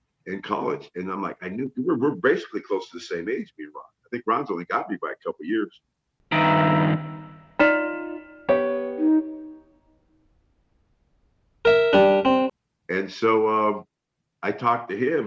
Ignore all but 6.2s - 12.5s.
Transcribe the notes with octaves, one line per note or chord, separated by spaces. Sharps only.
G2 D#3 B4 E5 A#5
D#4 F4 D5 F6 B6 E7
B3 G4 C#5
D#4
A#4 E5
G3 D4
C4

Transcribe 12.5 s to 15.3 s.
And so um, I talked to him.